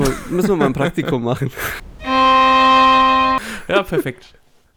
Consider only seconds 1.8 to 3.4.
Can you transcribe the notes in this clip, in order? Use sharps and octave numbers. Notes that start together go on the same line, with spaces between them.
C4 D#5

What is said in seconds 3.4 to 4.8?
ja, perfekt.